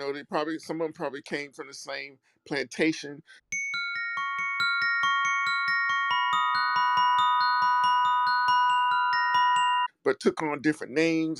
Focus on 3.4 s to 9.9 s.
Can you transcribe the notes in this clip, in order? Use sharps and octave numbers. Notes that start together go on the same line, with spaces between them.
C#7
F6
A#6
C#6
C#7
F6
A#6
C#6
C#7
F6
A#6
C#6
B5
D#6
F#6
B5
B5
D#6
F#6
B5
B5
D#6
F#6
B5
F7
F6
A#6
B5
F7